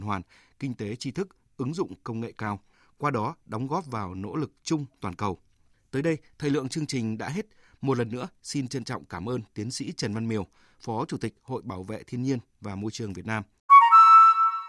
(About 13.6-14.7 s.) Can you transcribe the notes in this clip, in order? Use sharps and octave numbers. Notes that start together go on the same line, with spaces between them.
C#6
A#5
E6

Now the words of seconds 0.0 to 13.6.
hoàn, kinh tế tri thức, ứng dụng công nghệ cao, qua đó đóng góp vào nỗ lực chung toàn cầu. Tới đây, thời lượng chương trình đã hết. Một lần nữa, xin trân trọng cảm ơn tiến sĩ Trần Văn Miều, Phó Chủ tịch Hội Bảo vệ Thiên nhiên và Môi trường Việt Nam.